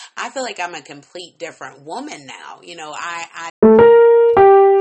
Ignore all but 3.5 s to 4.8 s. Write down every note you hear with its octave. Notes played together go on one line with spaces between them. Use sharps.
A3
A#4
G4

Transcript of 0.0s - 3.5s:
I feel like I'm a complete different woman now. You know, I,